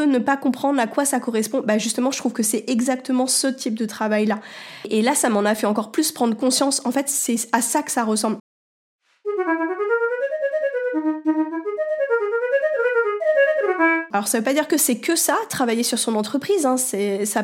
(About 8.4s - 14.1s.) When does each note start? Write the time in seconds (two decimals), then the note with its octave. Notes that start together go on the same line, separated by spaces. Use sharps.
9.25 G#4
9.37 F#4
9.46 E4
9.58 E4
9.68 F#4
9.78 G#4
9.89 A#4
9.99 A#4
10.10 B4
10.20 C#5
10.31 D#5
10.41 C#5
10.52 D#5
10.62 C#5
10.73 B4
10.83 B4
10.93 D#4
11.04 D#4
11.25 D#4
11.36 D#4
11.50 E4
11.64 G#4
11.77 D#5
11.89 D#5
11.99 C#5
12.09 A#4
12.20 G#4
12.31 A#4
12.40 B4
12.51 C#5
12.62 D#5
12.73 C#5
12.78 A#4
12.83 B4
12.94 A#4
13.04 G#4
13.20 E5
13.25 D#5
13.36 C#5
13.46 D#5
13.57 C#5
13.62 G#4
13.67 F#4
13.78 E4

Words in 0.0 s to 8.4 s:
ne pas comprendre à quoi ça correspond. Bah justement, je trouve que c'est exactement ce type de travail-là. Et là, ça m'en a fait encore plus prendre conscience. En fait, c'est à ça que ça ressemble.